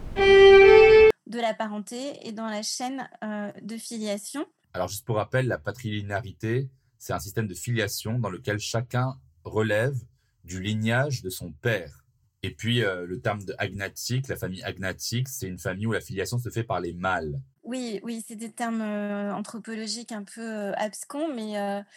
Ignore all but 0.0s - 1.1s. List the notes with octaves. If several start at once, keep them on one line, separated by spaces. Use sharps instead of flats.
G4
A4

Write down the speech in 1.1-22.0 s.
de la parenté et dans la chaîne euh, de filiation. Alors juste pour rappel, la patrilinéarité, c'est un système de filiation dans lequel chacun relève du lignage de son père. Et puis euh, le terme de agnatique, la famille agnatique, c'est une famille où la filiation se fait par les mâles. Oui, oui, c'est des termes euh, anthropologiques un peu euh, abscons, mais euh,